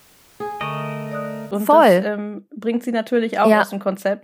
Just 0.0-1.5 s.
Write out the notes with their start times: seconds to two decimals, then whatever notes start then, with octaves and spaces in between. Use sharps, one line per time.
0.40 G#4
0.61 D3 A3 A#4 D#5 C#6
1.12 D5 D#6 F#6